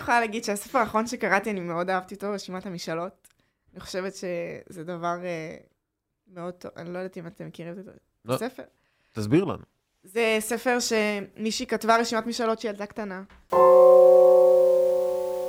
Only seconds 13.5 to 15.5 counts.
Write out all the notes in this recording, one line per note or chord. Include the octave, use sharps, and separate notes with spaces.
F#3 C5 A5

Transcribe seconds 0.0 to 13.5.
יכולה להגיד שהספר האחרון שקראתי, אני מאוד אהבתי אותו, רשימת המשאלות. אני חושבת שזה דבר uh, מאוד טוב, אני לא יודעת אם אתם מכירים את לא. תסביר לנו. זה ספר שמישהי כתבה רשימת משאלות שהיא ילדה קטנה,